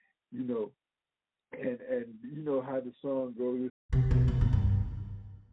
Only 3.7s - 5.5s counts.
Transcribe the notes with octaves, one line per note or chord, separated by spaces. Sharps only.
C3
B2
B2
G#2
G2